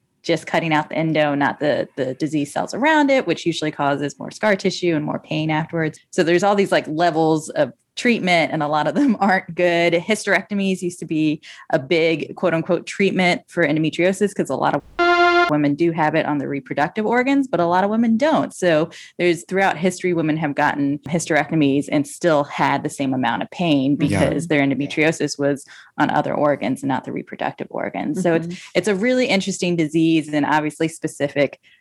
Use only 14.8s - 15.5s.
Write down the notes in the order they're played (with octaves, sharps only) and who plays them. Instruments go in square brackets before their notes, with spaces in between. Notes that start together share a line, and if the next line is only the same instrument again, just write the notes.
[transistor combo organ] F4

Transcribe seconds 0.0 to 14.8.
just cutting out the endo, not the the disease cells around it, which usually causes more scar tissue and more pain afterwards. So there's all these like levels of treatment and a lot of them aren't good. Hysterectomies used to be a big quote unquote treatment for endometriosis because a lot of